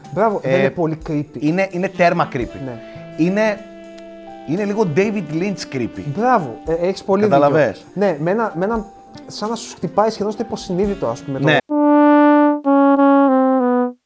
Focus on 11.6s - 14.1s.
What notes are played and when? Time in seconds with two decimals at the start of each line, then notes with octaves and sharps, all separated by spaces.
11.72 D4
12.66 C#4
12.97 C#4
13.28 C4
13.60 B3